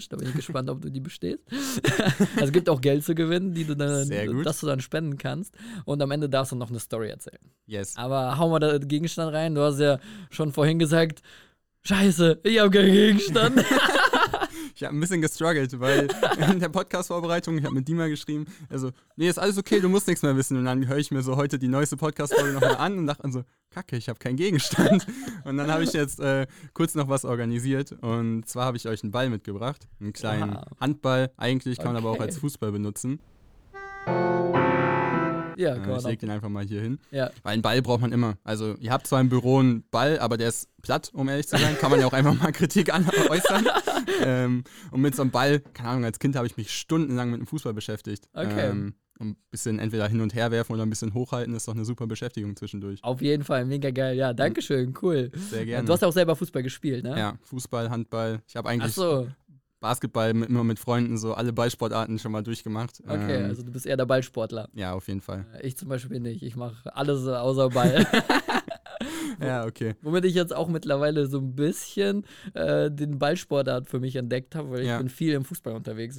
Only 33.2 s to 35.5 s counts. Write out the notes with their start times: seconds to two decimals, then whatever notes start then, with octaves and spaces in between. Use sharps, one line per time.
33.74 G4
34.07 C3 F3 F#3 A3 F#5
34.54 G#1 C#3 B4 C5 B5
35.13 E3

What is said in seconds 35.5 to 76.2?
Ja, äh, ich lege den einfach mal hier hin. Ja. Weil einen Ball braucht man immer. Also, ihr habt zwar im Büro einen Ball, aber der ist platt, um ehrlich zu sein. Kann man ja auch einfach mal Kritik an äußern. ähm, und mit so einem Ball, keine Ahnung, als Kind habe ich mich stundenlang mit dem Fußball beschäftigt. Okay. Ähm, und ein bisschen entweder hin und her werfen oder ein bisschen hochhalten, ist doch eine super Beschäftigung zwischendurch. Auf jeden Fall, mega geil. Ja, danke schön, cool. Sehr gerne. Du hast auch selber Fußball gespielt, ne? Ja, Fußball, Handball. Ich habe eigentlich so. Basketball mit, immer mit Freunden so alle Ballsportarten schon mal durchgemacht. Okay, ähm, also du bist eher der Ballsportler. Ja, auf jeden Fall. Ich zum Beispiel nicht. Ich mache alles außer Ball. ja, okay. Womit ich jetzt auch mittlerweile so ein bisschen äh, den Ballsportart für mich entdeckt habe, weil ich ja. bin viel im Fußball unterwegs.